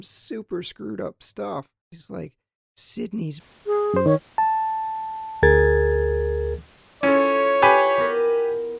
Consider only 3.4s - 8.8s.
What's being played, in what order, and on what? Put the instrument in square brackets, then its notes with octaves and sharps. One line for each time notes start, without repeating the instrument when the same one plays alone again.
[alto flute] G#4
[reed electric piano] F#2 C5
[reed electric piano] D#3 [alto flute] C#5
[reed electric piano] A5
D2 G#4 A#4 G#6 A6
[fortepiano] C#4 [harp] E4 F4 A4 [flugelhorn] C#5
[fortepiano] G4 B4 G#5
[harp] B3 A#4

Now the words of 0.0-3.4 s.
super screwed up stuff. She's like, Sidney's